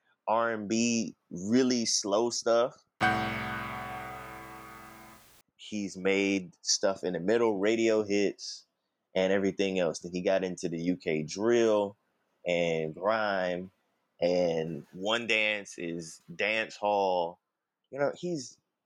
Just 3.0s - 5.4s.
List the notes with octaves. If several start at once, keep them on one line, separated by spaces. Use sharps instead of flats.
C2 A2 F#5 G6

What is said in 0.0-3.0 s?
R and B really slow stuff.